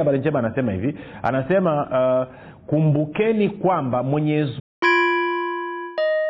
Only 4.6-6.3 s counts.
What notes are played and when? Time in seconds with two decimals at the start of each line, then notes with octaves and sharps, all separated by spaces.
4.82 F4 B5 G#6 D7
5.98 D#5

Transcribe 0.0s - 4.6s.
habari njema anasema hivi anasema uh, kumbukeni kwamba mwenyezi